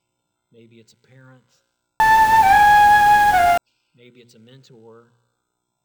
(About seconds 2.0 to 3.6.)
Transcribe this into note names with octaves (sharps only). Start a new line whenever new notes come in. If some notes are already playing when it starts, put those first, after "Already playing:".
Already playing: A5
G5
G#5
F#5
F5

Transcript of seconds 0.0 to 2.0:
maybe it's a parent,